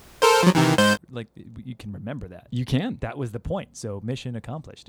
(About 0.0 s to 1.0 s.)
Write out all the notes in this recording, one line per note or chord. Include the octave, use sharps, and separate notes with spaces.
A4 A#4 C5
F3 F#3
C3 D#3 E3
G#2 C5 G6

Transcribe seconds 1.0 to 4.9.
like you can remember that. You can That was the point. So mission accomplished.